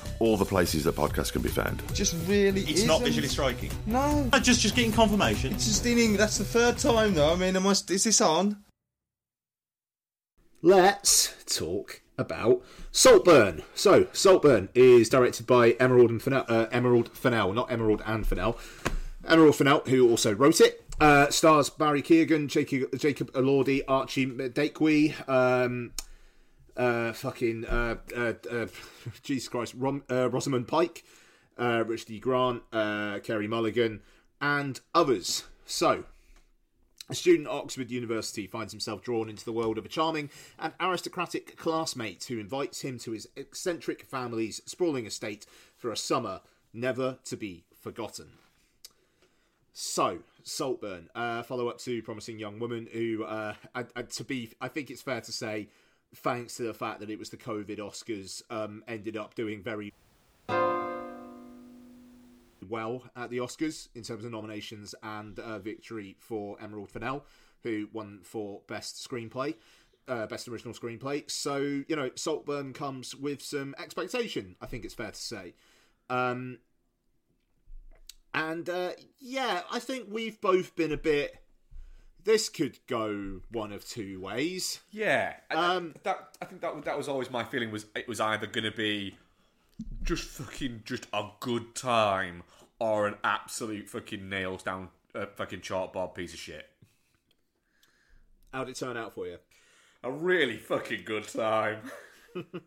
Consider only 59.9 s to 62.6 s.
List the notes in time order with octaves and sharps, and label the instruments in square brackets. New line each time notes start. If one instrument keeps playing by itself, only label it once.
[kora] B3 D4 F4 C5